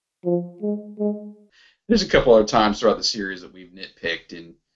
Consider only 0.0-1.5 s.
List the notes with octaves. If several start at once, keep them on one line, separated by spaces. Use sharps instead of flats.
F3
G#3
G#3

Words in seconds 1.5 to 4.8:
there's a couple other times throughout the series that we've nitpicked, and